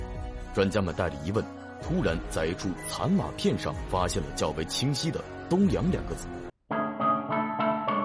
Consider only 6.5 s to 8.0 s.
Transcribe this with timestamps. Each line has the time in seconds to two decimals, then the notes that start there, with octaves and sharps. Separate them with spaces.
6.71 D3 A3 C#4 G#4
7.00 D3 A3 C#4 G#4
7.29 D3 A3 E4 A4
7.59 D3 A3 E4 A4
7.87 G#3 D4 A4 C#5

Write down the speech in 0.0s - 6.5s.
专家们带着疑问，突然在一处残瓦片上发现了较为清晰的“东阳”两个字。